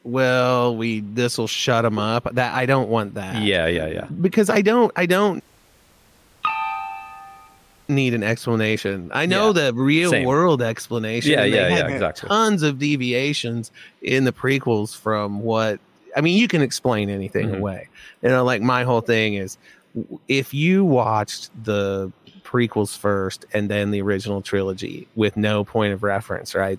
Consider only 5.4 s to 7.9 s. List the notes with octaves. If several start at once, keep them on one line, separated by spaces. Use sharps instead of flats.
G5 A5 D#6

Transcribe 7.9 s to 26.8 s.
need an explanation. I know the real Same. world explanation. Yeah, they yeah, yeah, exactly. Tons of deviations in the prequels from what I mean, you can explain anything Mhm. away. You know, like my whole thing is if you watched the prequels first and then the original trilogy with no point of reference, right?